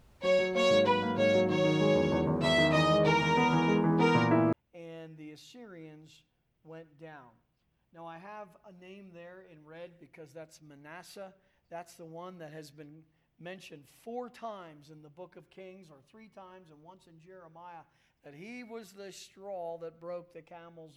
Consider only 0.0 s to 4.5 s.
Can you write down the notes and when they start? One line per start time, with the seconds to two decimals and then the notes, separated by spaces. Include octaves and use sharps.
0.23 F#3 C#5
0.39 F#3
0.55 A#3 C#5
0.70 G#2
0.86 F#3 B4
1.02 A#3
1.17 G#2 C#5
1.34 F#3
1.49 D#3 C#5
1.65 D#3
1.80 G#3
1.96 E2
2.12 E2
2.27 E2
2.43 E2 E5
2.58 D#3
2.74 E3 D#5
2.90 G#3
3.06 E3 A#4
3.22 E3
3.37 B3
3.53 E3
3.68 G#3
3.84 E3
3.99 B3 A#4
4.15 A#2
4.31 E4